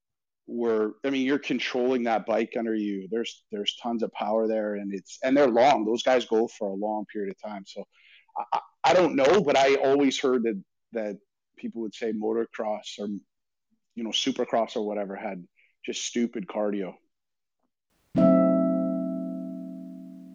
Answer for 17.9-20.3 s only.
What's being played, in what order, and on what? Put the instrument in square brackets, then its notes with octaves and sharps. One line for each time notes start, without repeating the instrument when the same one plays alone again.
[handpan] F#3 A3 C4 D#4 E5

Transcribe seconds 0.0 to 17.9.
were. I mean, you're controlling that bike under you. There's there's tons of power there, and it's and they're long. Those guys go for a long period of time. So I, I- I don't know, but I always heard that that people would say motocross or you know supercross or whatever had just stupid cardio.